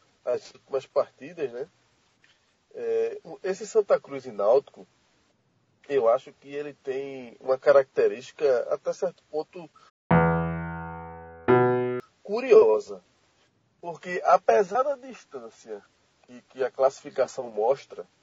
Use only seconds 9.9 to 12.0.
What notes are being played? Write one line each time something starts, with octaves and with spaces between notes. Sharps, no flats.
E2
B2